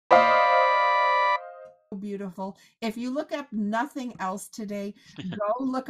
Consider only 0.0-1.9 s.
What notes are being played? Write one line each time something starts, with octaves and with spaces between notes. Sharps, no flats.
C5 D5 D#5 F5 B5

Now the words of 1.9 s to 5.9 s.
beautiful. If you look up nothing else today, go look